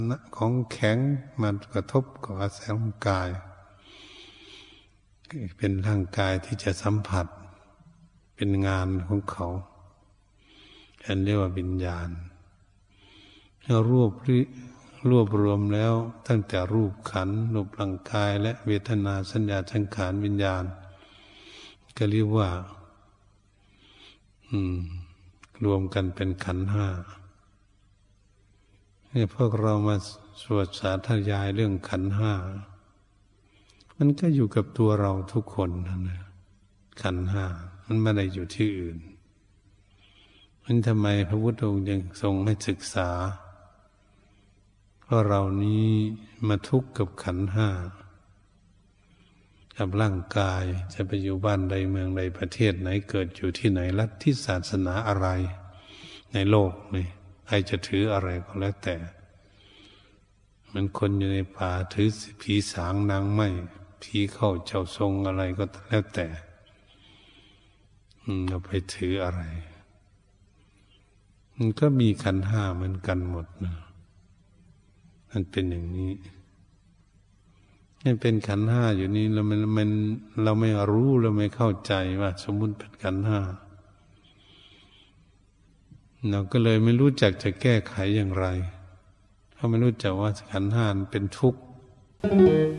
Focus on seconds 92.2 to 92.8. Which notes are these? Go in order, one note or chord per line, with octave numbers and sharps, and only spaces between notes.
G#3
G3
F#4
D#3